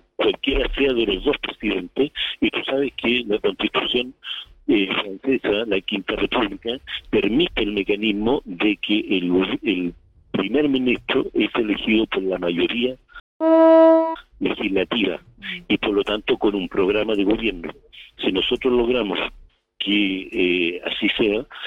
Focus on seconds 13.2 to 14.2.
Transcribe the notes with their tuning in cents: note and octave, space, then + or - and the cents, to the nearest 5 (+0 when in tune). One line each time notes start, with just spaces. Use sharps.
E4 -25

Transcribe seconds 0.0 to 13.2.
cualquiera sea de los dos presidentes, y tú sabes que la Constitución eh, francesa, la Quinta República, permite el mecanismo de que el, el primer ministro es elegido por la mayoría